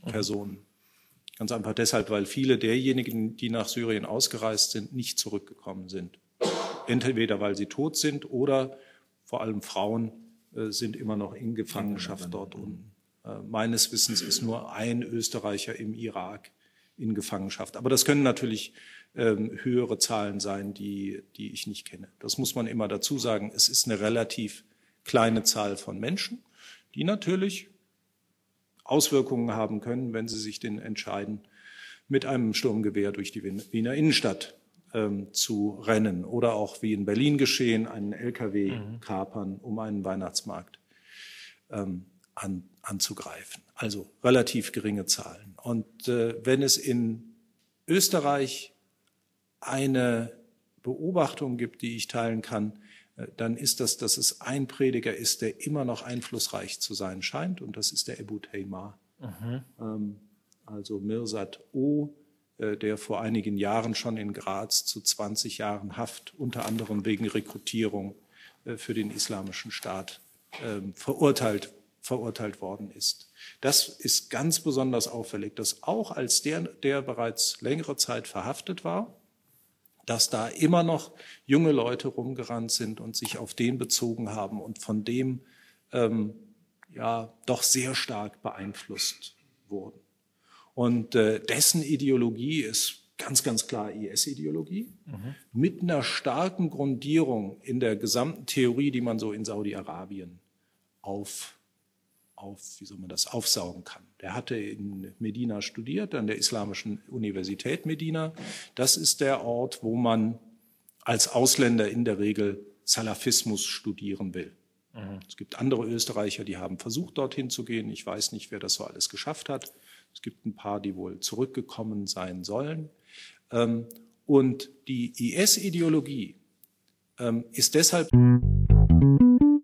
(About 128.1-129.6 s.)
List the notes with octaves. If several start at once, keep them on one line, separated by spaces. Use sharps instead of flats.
B2
G1
G#1
E2
C#3
B3
D4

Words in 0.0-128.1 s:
mhm. Personen. Ganz einfach deshalb, weil viele derjenigen, die nach Syrien ausgereist sind, nicht zurückgekommen sind. Entweder weil sie tot sind oder vor allem Frauen äh, sind immer noch in Gefangenschaft dort unten. Äh, meines Wissens ist nur ein Österreicher im Irak in Gefangenschaft. Aber das können natürlich ähm, höhere Zahlen sein, die, die ich nicht kenne. Das muss man immer dazu sagen. Es ist eine relativ kleine Zahl von Menschen, die natürlich Auswirkungen haben können, wenn sie sich denn entscheiden, mit einem Sturmgewehr durch die Wiener Innenstadt ähm, zu rennen oder auch wie in Berlin geschehen, einen LKW mhm. kapern, um einen Weihnachtsmarkt ähm, an, anzugreifen. Also relativ geringe Zahlen. Und äh, wenn es in Österreich eine Beobachtung gibt, die ich teilen kann, dann ist das, dass es ein Prediger ist, der immer noch einflussreich zu sein scheint, und das ist der Ebu Taymar. Mhm. Ähm, also Mirsad O., äh, der vor einigen Jahren schon in Graz zu 20 Jahren Haft, unter anderem wegen Rekrutierung äh, für den Islamischen Staat, ähm, verurteilt verurteilt worden ist. Das ist ganz besonders auffällig, dass auch als der, der bereits längere Zeit verhaftet war, dass da immer noch junge Leute rumgerannt sind und sich auf den bezogen haben und von dem ähm, ja doch sehr stark beeinflusst wurden. Und äh, dessen Ideologie ist ganz, ganz klar IS-Ideologie, mhm. mit einer starken Grundierung in der gesamten Theorie, die man so in Saudi-Arabien auf, auf, wie soll man das, aufsaugen kann. Der hatte in Medina studiert, an der Islamischen Universität Medina. Das ist der Ort, wo man als Ausländer in der Regel Salafismus studieren will. Mhm. Es gibt andere Österreicher, die haben versucht, dorthin zu gehen. Ich weiß nicht, wer das so alles geschafft hat. Es gibt ein paar, die wohl zurückgekommen sein sollen. Ähm, und die IS-Ideologie ähm, ist deshalb